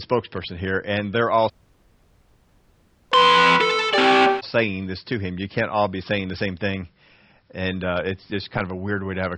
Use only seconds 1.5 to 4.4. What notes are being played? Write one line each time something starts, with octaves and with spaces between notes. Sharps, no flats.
F2 B4 C6
A4
C4 G4 D5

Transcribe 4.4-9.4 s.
saying this to him. You can't all be saying the same thing, and uh, it's just kind of a weird way to have a